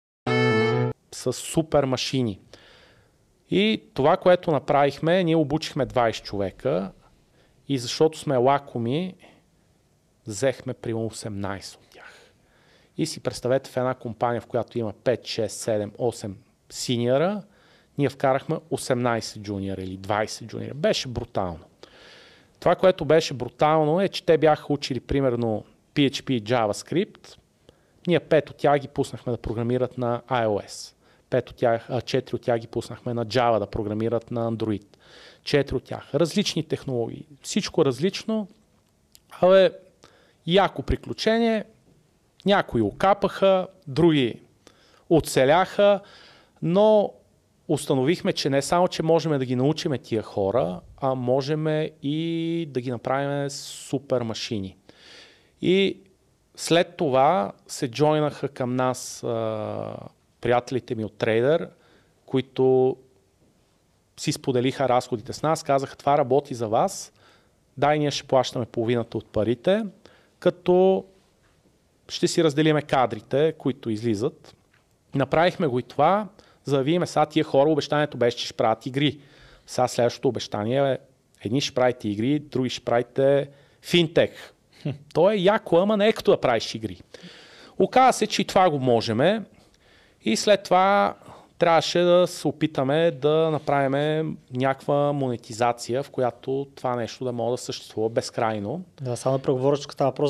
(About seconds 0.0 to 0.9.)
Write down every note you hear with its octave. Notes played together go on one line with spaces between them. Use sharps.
B2 A4
A2
A#2
B2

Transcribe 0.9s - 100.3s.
са супер машини. И това, което направихме, ние обучихме 20 човека и защото сме лакоми, взехме примерно 18 от тях. И си представете в една компания, в която има 5, 6, 7, 8 синьора, ние вкарахме 18 джуниора или 20 джуниора. Беше брутално. Това, което беше брутално е, че те бяха учили примерно PHP и JavaScript. Ние пет от тях ги пуснахме да програмират на iOS. Пет от тях, а, от тях ги пуснахме на Java да програмират на Android. Четири от тях. Различни технологии. Всичко различно, але яко приключение. Някои окапаха, други оцеляха, но установихме, че не само, че можем да ги научим тия хора, а можем и да ги направим супер машини. И след това се джойнаха към нас а, приятелите ми от Трейдър, които си споделиха разходите с нас, казаха това работи за вас, дай ние ще плащаме половината от парите, като ще си разделиме кадрите, които излизат. Направихме го и това, за да видим сега тия хора, обещанието беше, че ще правят игри. Сега следващото обещание е, едни ще правите игри, други ще правите финтех. То е яко, ама не е като да правиш игри. Оказва се, че и това го можем. И след това трябваше да се опитаме да направим някаква монетизация, в която това нещо да може да съществува безкрайно. Да, само че става въпрос